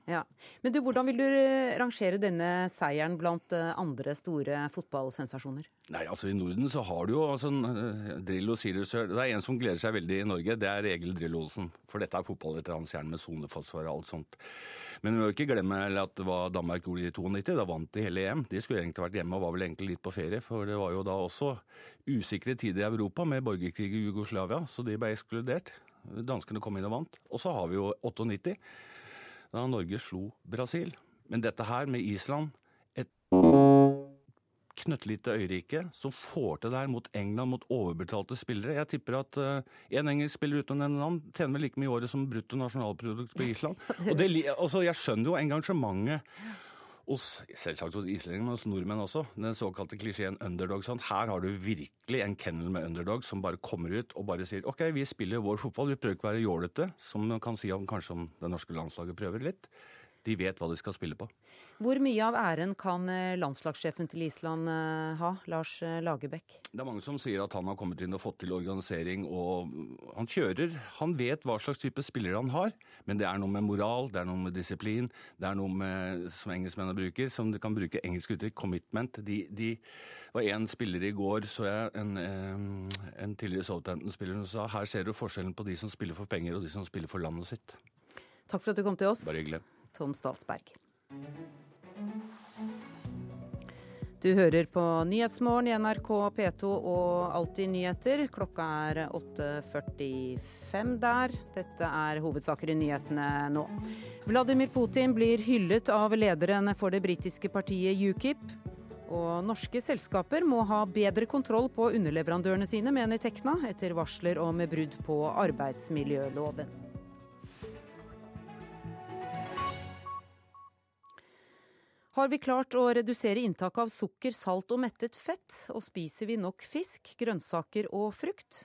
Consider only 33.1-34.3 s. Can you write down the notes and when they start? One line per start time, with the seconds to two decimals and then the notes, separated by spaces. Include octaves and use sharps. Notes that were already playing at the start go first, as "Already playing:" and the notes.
33.32 F#2
33.42 E2
33.52 C#3